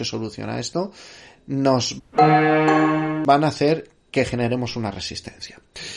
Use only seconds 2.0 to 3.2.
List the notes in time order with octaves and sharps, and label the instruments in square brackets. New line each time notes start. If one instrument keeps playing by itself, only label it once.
[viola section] D#3 [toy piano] A#4 F#5
[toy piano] G4 G5 C#6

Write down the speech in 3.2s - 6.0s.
van a hacer que generemos una resistencia.